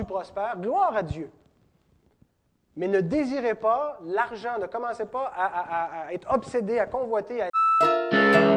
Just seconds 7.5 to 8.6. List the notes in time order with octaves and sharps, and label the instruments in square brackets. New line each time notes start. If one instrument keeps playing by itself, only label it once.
[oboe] E6
[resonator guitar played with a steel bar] F4 A#4 E5
[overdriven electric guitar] G#3 C#4 [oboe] A4
[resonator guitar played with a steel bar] F#2 E3 E5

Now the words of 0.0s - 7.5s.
prospère. Gloire à Dieu. Mais ne désirez pas l'argent, ne commencez pas à, à, être obsédé, à convoiter, à